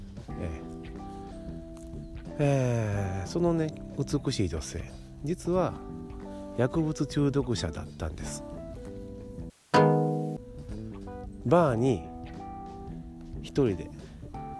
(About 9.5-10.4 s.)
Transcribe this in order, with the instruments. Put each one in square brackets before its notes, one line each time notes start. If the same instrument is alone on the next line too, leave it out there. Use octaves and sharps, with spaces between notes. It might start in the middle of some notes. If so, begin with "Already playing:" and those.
[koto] D#3 G#3 B3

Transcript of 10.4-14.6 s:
バーに一人で